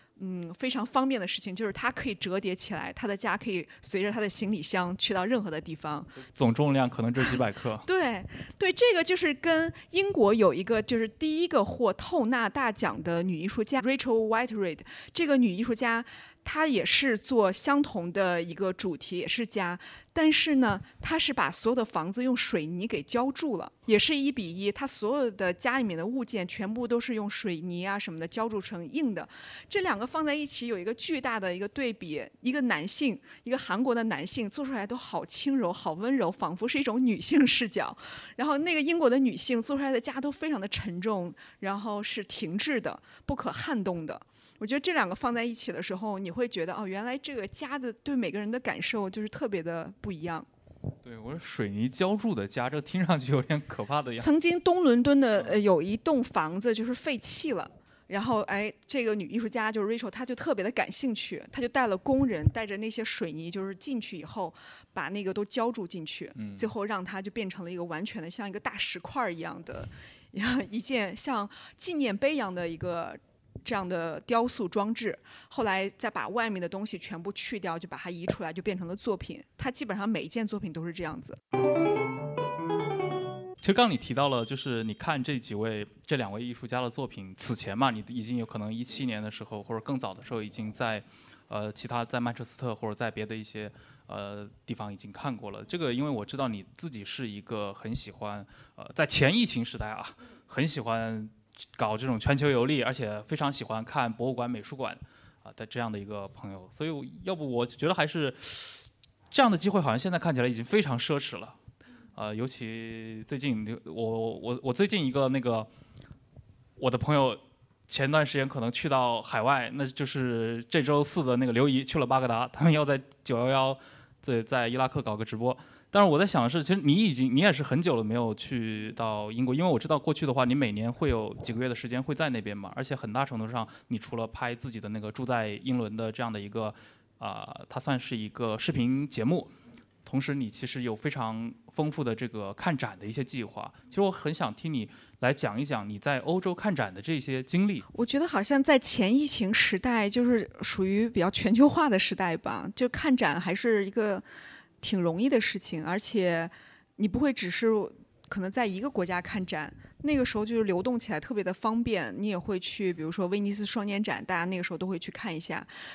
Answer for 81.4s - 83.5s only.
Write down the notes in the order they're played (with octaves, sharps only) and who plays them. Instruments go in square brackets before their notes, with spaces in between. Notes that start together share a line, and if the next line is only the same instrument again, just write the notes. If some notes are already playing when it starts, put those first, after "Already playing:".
[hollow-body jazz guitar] C3 G4
D4
D2 E4
G#4
C3 A4
D2
D2 B4
E3
G#4
D2 A4
G4
D2 F#4
F#4
C2